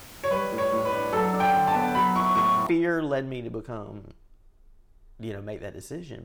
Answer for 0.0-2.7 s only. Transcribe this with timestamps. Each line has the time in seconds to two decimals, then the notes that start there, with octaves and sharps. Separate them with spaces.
0.24 C#5
0.31 G3 B4
0.52 A2
0.58 C#5
0.73 A2
0.85 B4
0.92 D4
1.13 F#3 A4
1.34 D4
1.40 G5
1.54 D3
1.67 A5
1.74 B3
1.95 F#3 B5
2.15 E4 C#6
2.35 A2 C#6